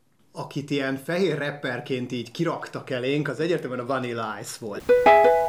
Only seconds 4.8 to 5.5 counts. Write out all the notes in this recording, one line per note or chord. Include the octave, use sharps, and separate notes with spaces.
B4
G#4 E5 G#5
B4